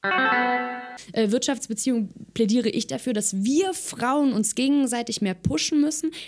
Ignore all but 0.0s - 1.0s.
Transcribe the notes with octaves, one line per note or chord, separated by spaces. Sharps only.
G3
F#4
C4
A4
B3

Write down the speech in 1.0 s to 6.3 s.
äh, Wirtschaftsbeziehungen, plädiere ich dafür, dass wir Frauen uns gegenseitig mehr pushen müssen,